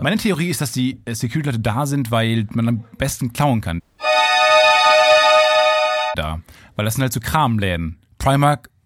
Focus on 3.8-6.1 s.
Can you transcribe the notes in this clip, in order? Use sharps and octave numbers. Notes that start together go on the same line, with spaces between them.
D#5 F#5 A5 D#6